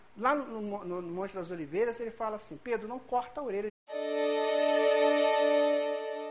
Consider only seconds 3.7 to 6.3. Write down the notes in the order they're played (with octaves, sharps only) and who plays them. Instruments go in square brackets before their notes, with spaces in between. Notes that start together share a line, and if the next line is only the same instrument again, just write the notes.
[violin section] D4 A4 D5 D#5